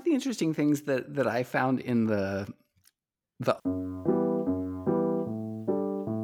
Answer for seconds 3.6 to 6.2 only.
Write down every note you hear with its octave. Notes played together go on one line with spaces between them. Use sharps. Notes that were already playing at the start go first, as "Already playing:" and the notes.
F#2
E3 G3 B3
F#2
E3 G3 B3
A2
G3 D4 A4 D5
A2